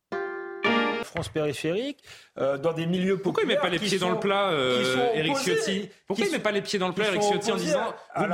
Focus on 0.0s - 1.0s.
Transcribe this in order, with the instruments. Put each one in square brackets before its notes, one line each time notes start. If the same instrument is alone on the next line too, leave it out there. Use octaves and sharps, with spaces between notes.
[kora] F4 G4
[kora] G#3 G#4 [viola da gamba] A#3 [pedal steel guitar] D4 A#4 D5